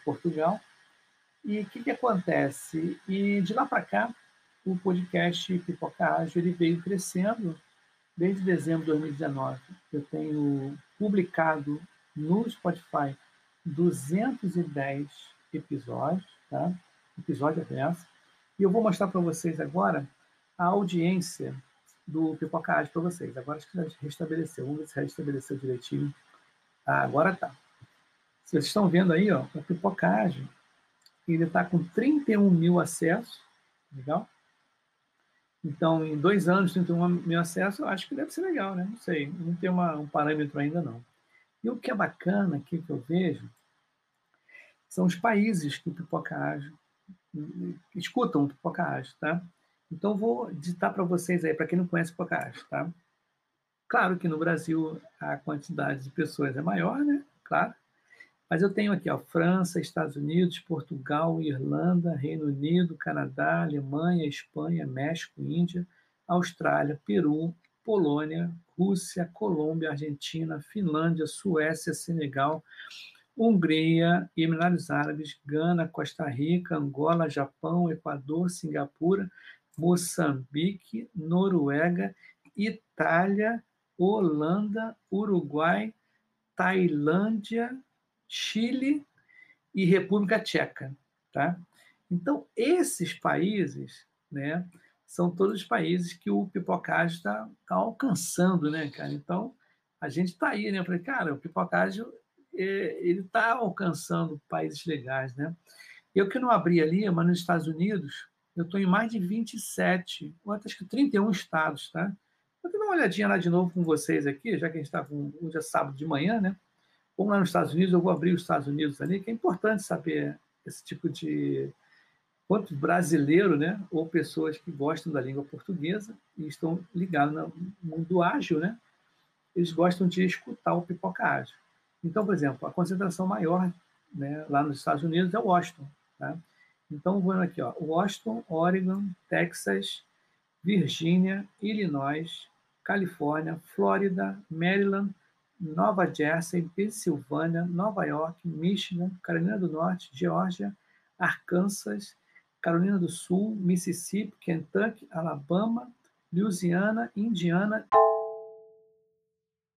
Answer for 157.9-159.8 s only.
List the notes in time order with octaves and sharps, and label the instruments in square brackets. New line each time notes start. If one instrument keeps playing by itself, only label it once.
[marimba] A4 E5 G5 G#5 C6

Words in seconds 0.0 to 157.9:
Portugal. E o que, que acontece? E de lá para cá, o podcast Pipoca Ágil, ele veio crescendo desde dezembro de 2019. Eu tenho publicado no Spotify 210 episódios, tá? Episódio aberto. E eu vou mostrar para vocês agora a audiência do Pipocage para vocês. Agora acho que já restabeleceu. Vamos ver se restabeleceu direitinho. Ah, agora tá. Vocês estão vendo aí, ó, o Pipocage, ele está com 31 mil acessos. Legal? Então, em dois anos, 31 mil acessos, eu acho que deve ser legal, né? Não sei, não tem uma, um parâmetro ainda não. E o que é bacana aqui que eu vejo são os países que o Pipoca Ágil escutam o Ágil, tá? Então vou ditar para vocês aí, para quem não conhece o Ágil, tá? Claro que no Brasil a quantidade de pessoas é maior, né? Claro. Mas eu tenho aqui, ó, França, Estados Unidos, Portugal, Irlanda, Reino Unido, Canadá, Alemanha, Espanha, México, Índia, Austrália, Peru, Polônia, Rússia, Colômbia, Argentina, Finlândia, Suécia, Senegal, Hungria, Emirados Árabes, Gana, Costa Rica, Angola, Japão, Equador, Singapura, Moçambique, Noruega, Itália, Holanda, Uruguai, Tailândia, Chile e República Tcheca, tá? Então, esses países, né, são todos os países que o pipocagem está tá alcançando, né, cara? Então, a gente está aí, né? Eu falei, cara, o pipocagem, é, ele está alcançando países legais, né? Eu que não abri ali, mas nos Estados Unidos, eu estou em mais de 27, acho que 31 estados, tá? Vou dar uma olhadinha lá de novo com vocês aqui, já que a gente está com, hoje é sábado de manhã, né? Vamos lá nos Estados Unidos, eu vou abrir os Estados Unidos ali, que é importante saber esse tipo de, quanto brasileiro, né, ou pessoas que gostam da língua portuguesa e estão ligados no mundo ágil, né, eles gostam de escutar o pipoca ágil. Então, por exemplo, a concentração maior né, lá nos Estados Unidos é Washington. Tá? Então, vou aqui, ó, Washington, Oregon, Texas, Virgínia, Illinois, Califórnia, Flórida, Maryland, Nova Jersey, Pensilvânia, Nova York, Michigan, Carolina do Norte, Geórgia, Arkansas, Carolina do Sul, Mississippi, Kentucky, Alabama, Louisiana, Indiana,